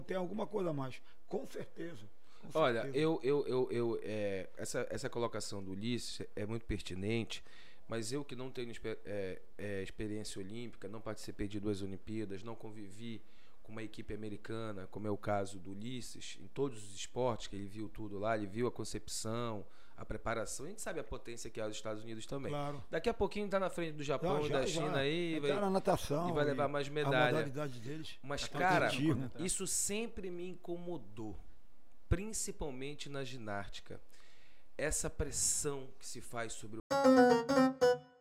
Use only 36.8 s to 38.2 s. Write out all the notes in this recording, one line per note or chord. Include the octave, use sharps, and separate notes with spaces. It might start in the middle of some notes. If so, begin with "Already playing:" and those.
C#4
C4
B3
A#3
C#4
C4
B3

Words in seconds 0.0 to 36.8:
tem alguma coisa a mais. Com certeza. com Olha, certeza. eu, eu, eu, eu é, essa, essa colocação do Ulisses é muito pertinente, mas eu que não tenho é, é, experiência olímpica, não participei de duas Olimpíadas, não convivi com uma equipe americana, como é o caso do Ulisses, em todos os esportes, que ele viu tudo lá, ele viu a concepção, a preparação, a gente sabe a potência que é os Estados Unidos também. Claro. Daqui a pouquinho tá na frente do Japão Já, e da já, já. China aí, Vai na natação. e vai levar mais medalha. A modalidade deles. Mas, Atletismo, cara, né? isso sempre me incomodou, principalmente na ginástica. Essa pressão que se faz sobre